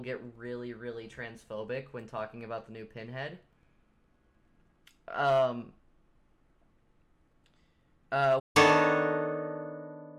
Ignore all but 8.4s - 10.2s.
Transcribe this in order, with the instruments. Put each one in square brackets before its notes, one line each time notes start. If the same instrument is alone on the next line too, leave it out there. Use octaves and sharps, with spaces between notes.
[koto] D#3 B3 D4 D#4 A4 C#5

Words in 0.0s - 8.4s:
get really, really transphobic when talking about the new Pinhead. Um, uh,